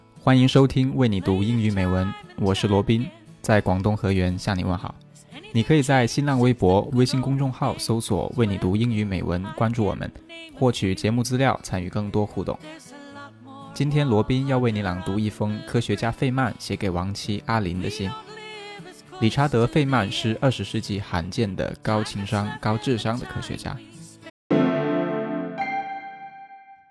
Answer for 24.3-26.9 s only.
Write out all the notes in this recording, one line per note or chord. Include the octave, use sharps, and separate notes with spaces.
D3 F3 A3 C4
G5 C7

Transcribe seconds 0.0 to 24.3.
欢迎收听为你读英语美文，我是罗宾，在广东河源向你问好。你可以在新浪微博、微信公众号搜索“为你读英语美文”，关注我们，获取节目资料，参与更多互动。今天，罗宾要为你朗读一封科学家费曼写给亡妻阿林的信。理查德·费曼是二十世纪罕见的高情商、高智商的科学家。